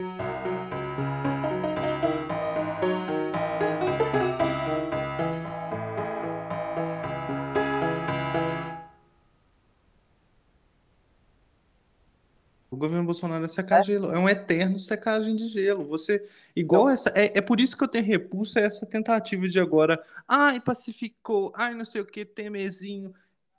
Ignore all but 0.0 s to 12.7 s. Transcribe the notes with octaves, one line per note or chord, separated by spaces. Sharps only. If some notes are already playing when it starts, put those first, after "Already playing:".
Already playing: F#3
C2
F#3
C#2
C#3
C#2 C#4
D#4
F#3
D#4
C#2
D#4
D#3 E4
A1
D#5
G#2
F#3 C#5
D#3
A1
D#3 G#4
F#4
C#2
A4
C3 G#4
F#4
C#2 E4
D#3
C#2
E3
A1
A2
A1 G#4
E3
A1
E3
C#2
C#3
C#2 G#4
E3
C#2
E3